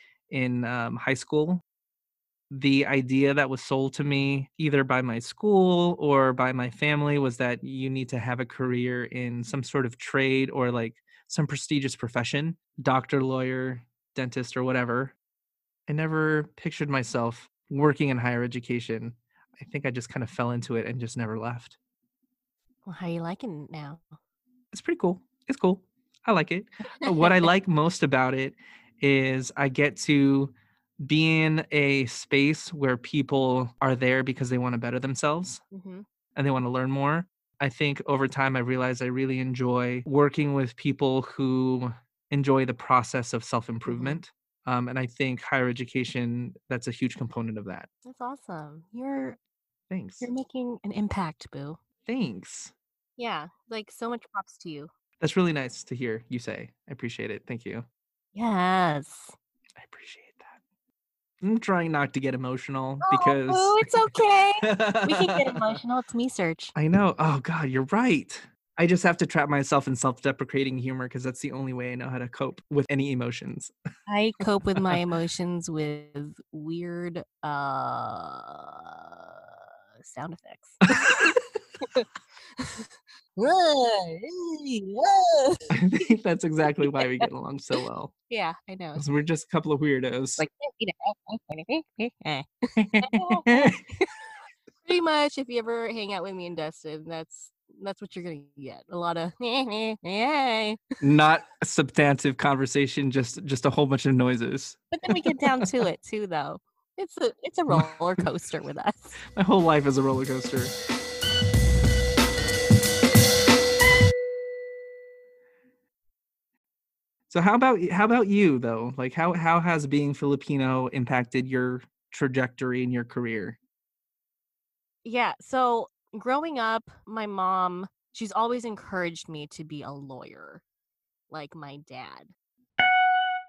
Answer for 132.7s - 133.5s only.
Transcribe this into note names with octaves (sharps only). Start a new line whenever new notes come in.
F#5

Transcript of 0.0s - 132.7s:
in um, high school. The idea that was sold to me either by my school or by my family was that you need to have a career in some sort of trade or like some prestigious profession doctor lawyer dentist or whatever i never pictured myself working in higher education. I think i just kind of fell into it and just never left. Well, how are you liking it now? it's pretty cool. It's cool. I like it. What i like most about it is i get to be in a space where people are there because they want to better themselves hmm and they want to learn more. I think over time I realized I really enjoy working with people who enjoy the process of self improvement. Um, and I think higher education, that's a huge component of that. That's awesome. You're Thanks. you're making an impact, boo. Thanks. Yeah, like so much props to you. That's really nice to hear you say. I appreciate it. Thank you. Yes. I appreciate that. I'm trying not to get emotional because Oh, it's okay. we can get emotional. It's me search. I know. Oh God, you're right. I just have to trap myself in self-deprecating humor because that's the only way I know how to cope with any emotions. I cope with my emotions with weird uh sound effects. I think that's exactly why we get along so well. yeah, I know. we're just a couple of weirdos. Like eh, eh, eh, pretty much if you ever hang out with me and Dustin, that's that's what you're gonna get. A lot of not substantive conversation, just just a whole bunch of noises. But then we get down to it too though. It's a it's a roller coaster with us. My whole life is a roller coaster. So how about how about you though? Like how how has being Filipino impacted your trajectory in your career? Yeah. So growing up, my mom, she's always encouraged me to be a lawyer, like my dad.